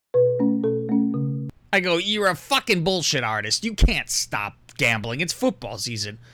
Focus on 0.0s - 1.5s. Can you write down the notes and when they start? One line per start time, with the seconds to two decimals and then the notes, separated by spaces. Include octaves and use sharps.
0.14 B2 B4
0.39 A3 C#4
0.64 B2 A4
0.89 A3 C#4
1.14 C#3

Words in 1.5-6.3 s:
I go. You're a fucking bullshit artist. You can't stop gambling. It's football season.